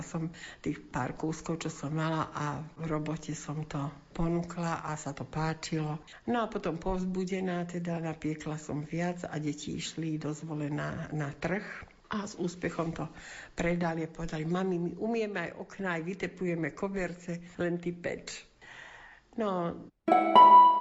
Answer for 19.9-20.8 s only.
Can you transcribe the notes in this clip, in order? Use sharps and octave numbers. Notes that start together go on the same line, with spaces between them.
E4 F#5
B5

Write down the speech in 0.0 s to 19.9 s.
som tých pár kúskov, čo som mala a v robote som to ponúkla a sa to páčilo. No a potom povzbudená, teda napiekla som viac a deti išli dozvolená na trh a s úspechom to predali a povedali, mami, my umieme aj okná, aj vytepujeme koberce, len ty peč. No,